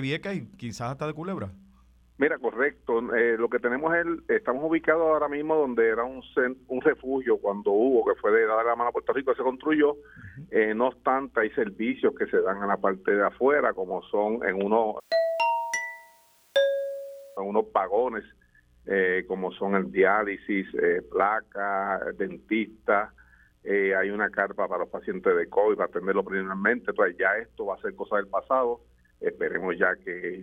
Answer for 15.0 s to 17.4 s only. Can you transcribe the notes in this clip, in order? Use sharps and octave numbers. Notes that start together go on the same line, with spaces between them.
E5
A#5
B6
C#5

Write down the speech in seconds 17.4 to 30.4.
en unos vagones, como son el diálisis, placa, dentista, eh, hay una carpa para los pacientes de COVID para atenderlo primeramente, entonces ya esto va a ser cosa del pasado, esperemos ya que